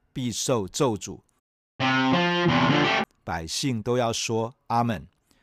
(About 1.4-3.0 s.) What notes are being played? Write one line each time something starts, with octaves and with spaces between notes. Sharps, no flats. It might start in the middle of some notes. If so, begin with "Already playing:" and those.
C3
F3
E2 C3
D3 F3
A3 G4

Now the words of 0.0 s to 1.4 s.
必受咒诅，